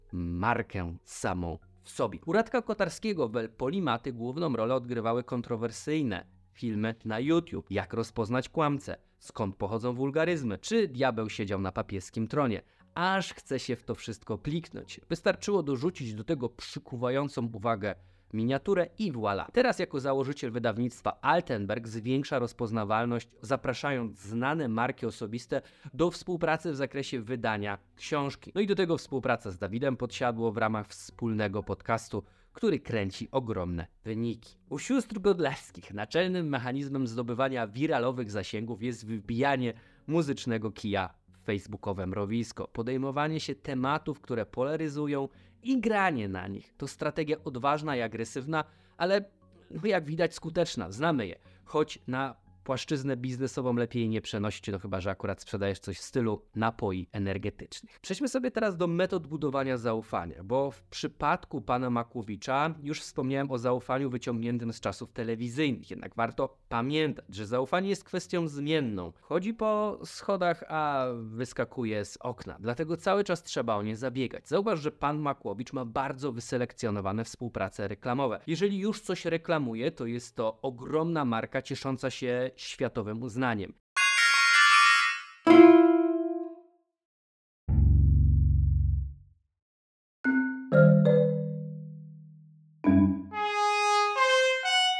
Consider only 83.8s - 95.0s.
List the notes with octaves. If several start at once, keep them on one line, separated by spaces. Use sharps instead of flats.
C#6 F#6 G#6 C7 D#7 F7
F6 A#6 B6 C#7 D7
C#6 B6 D7
D6 F#6 A6 C7 F#7
D6 E6 D7 D#7
A#6
E4 F4
F#1 C#2
C4 F#6
D#3 G3 C5 D5 F6
B4 D5
F#2 G3 C#4 D4
G#4
C5
F#5